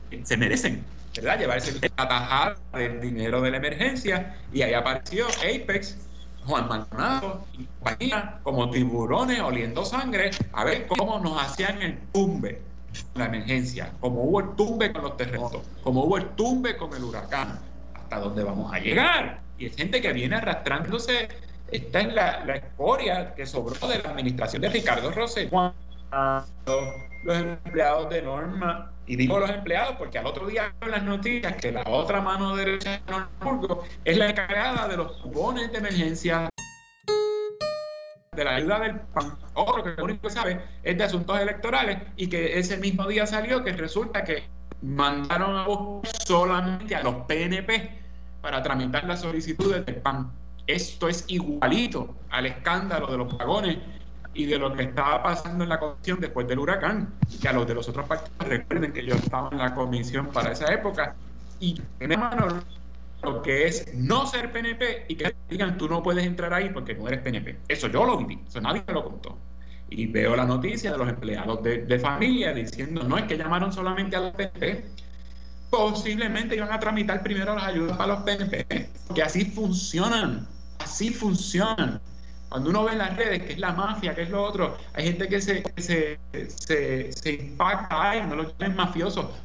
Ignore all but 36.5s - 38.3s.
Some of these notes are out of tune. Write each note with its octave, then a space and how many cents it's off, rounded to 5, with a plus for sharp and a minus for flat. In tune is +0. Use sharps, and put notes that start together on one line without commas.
A#5 -25
G#4 +30
D#5 -40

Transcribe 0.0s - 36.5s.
se merecen, ¿verdad? Llevarse la tajada del dinero de la emergencia. Y ahí apareció Apex, Juan Maldonado y compañía como tiburones oliendo sangre a ver cómo nos hacían el tumbe la emergencia, como hubo el tumbe con los terremotos, como hubo el tumbe con el huracán, hasta dónde vamos a llegar. Y es gente que viene arrastrándose Esta es la, la escoria que sobró de la administración de Ricardo Rosselló. Los empleados de Norma, y digo los empleados porque al otro día en las noticias que la otra mano derecha de Norma es la encargada de los cupones de emergencia,